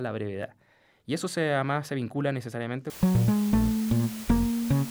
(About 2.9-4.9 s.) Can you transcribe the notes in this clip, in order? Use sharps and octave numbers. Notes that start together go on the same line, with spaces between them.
F#3
A#2
G#3
A#1 A3
A#2
F1 A#3
C#3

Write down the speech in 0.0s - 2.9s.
a la brevedad. Y eso se, además se vincula necesariamente